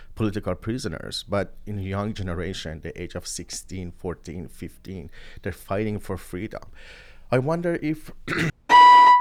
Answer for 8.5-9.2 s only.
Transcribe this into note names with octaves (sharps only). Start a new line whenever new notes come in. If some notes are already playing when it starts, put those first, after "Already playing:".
B5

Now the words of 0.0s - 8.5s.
political prisoners but in the young generation the age of 16 14 15 they're fighting for freedom i wonder if